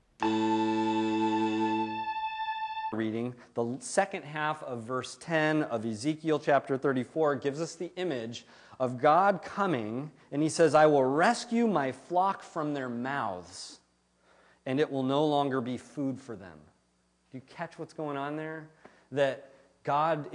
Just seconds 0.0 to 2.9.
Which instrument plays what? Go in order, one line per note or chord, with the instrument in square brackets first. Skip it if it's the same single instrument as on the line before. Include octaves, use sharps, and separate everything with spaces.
[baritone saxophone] A2 [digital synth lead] A5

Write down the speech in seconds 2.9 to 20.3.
reading. The second half of verse 10 of Ezekiel chapter 34 gives us the image of God coming, and he says, I will rescue my flock from their mouths, and it will no longer be food for them. Do you catch what's going on there? That God